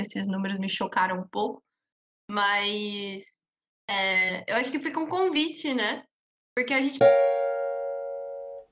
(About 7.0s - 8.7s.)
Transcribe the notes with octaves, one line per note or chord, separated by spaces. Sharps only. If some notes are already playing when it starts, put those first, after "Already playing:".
A#4 C#5 F5 G5